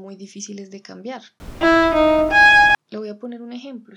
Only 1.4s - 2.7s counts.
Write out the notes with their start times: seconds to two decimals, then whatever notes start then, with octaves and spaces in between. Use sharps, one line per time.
1.61 E4
1.94 D#4
2.31 G#5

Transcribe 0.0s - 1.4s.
muy difíciles de cambiar.